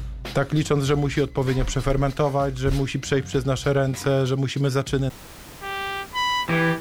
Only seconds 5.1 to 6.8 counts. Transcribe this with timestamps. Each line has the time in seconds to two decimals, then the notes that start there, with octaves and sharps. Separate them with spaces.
5.63 G4
6.15 B5
6.49 E3 G4